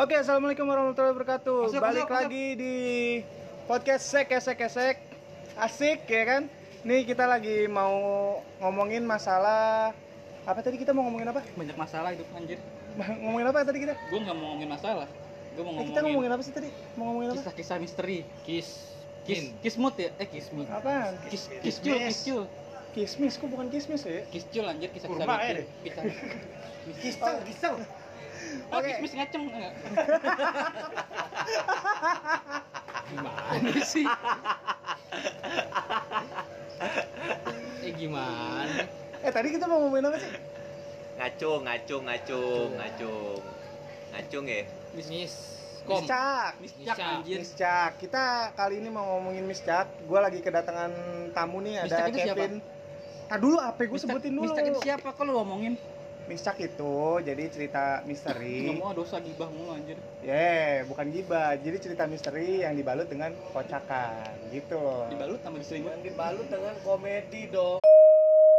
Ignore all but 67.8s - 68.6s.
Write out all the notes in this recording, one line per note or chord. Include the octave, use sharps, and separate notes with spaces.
D#5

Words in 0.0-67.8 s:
Oke, assalamualaikum warahmatullahi wabarakatuh. Masuk, Balik masuk, masuk. lagi di podcast sek esek esek asik ya kan? Nih kita lagi mau ngomongin masalah apa tadi kita mau ngomongin apa? banyak masalah hidup anjir ngomongin apa tadi kita? gue nggak mau ngomongin masalah gue mau Eh, ngomongin, kita ngomongin apa sih tadi? Mau ngomongin apa? kisah-kisah misteri Kiss. kis kismut ya eh kismut Apaan? kis kiscul kiscul Kismis, kok bukan kismis ya? kiscul anjir kisah-kisah Kurma, lucu. eh. kisah Kisang, kisang. Oh Oke. kismis ngaceng enggak Gimana sih? eh gimana? Eh tadi kita mau ngomongin apa sih? ngacung ngacung ngacung ngacung ngacung ya Bisnis. Kom. Miscak. miscak Miscak. anjir Miscak. Kita kali ini mau ngomongin Miscak. Gue lagi kedatangan tamu nih ada siapa? Kevin. Ah dulu apa gue sebutin dulu. miscak itu siapa kok lu ngomongin Miscak itu jadi cerita misteri. nggak mau dosa gibah mulu anjir Yeah, bukan gibah. Jadi cerita misteri yang dibalut dengan kocakan gitu loh. dibalut sama diselingut Yang dibalut dengan komedi dong.